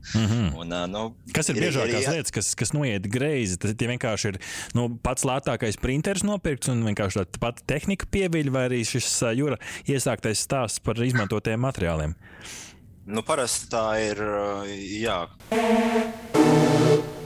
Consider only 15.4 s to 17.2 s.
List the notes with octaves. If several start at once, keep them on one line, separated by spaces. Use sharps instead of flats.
A3 A#3
B2 D3 D#3 A4